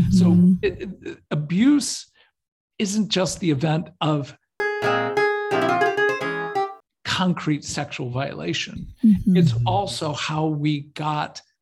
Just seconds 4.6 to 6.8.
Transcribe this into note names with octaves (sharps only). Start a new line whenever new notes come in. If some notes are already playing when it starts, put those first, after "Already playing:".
Already playing: G#4
A#2 G#3 C4
G#4
A#2 F3 C4 E4 G4
E4
F4
G#4
G4
G#4
C5
E3 G#3 C#4 G#4
G4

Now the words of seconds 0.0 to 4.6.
So Mhm. it, it- abuse isn't just the event of